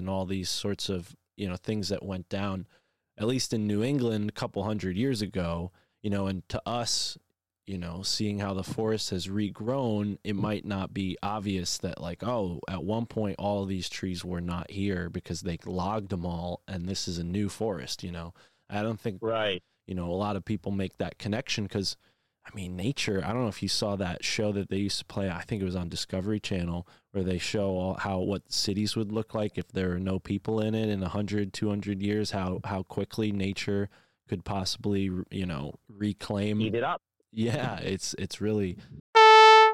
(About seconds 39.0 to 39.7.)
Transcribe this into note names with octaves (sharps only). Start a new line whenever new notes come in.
A4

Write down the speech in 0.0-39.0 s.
and all these sorts of, you know, things that went down, at least in New England a couple hundred years ago, you know, and to us, you know, seeing how the forest has regrown, it might not be obvious that, like, oh, at one point all these trees were not here because they logged them all and this is a new forest, you know. I don't think right. You know, a lot of people make that connection because, I mean, nature. I don't know if you saw that show that they used to play. I think it was on Discovery Channel where they show all, how what cities would look like if there were no people in it in 100, 200 years. How how quickly nature could possibly you know reclaim eat it up. Yeah, it's it's really